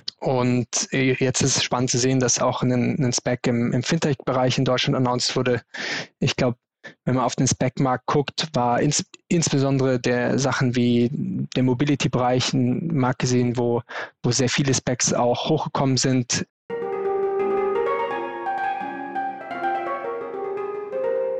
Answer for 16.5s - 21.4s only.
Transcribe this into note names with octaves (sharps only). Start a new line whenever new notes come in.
G3 C4 F4 A#4
G4
G#4
G4
G4
G#3 C4 E4 G4 G#4
G4
G#4
A#4
C#5
A#5
C4 F4 G#5
G5
G5
G#5
G3 C#4 F4 G#5
G5
E5
C4 F4 F5
G5
E5
C#5
A#4
C4 G4 G#4
G4
G#4
G#4
G#4
G3 C4 G4 C5
A#4
C5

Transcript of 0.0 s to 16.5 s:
Und äh, jetzt ist es spannend zu sehen, dass auch ein, ein Spec im, im Fintech-Bereich in Deutschland announced wurde. Ich glaube, wenn man auf den Spec-Markt guckt, war ins, insbesondere der Sachen wie der Mobility-Bereich ein Markt gesehen, wo, wo sehr viele Specs auch hochgekommen sind.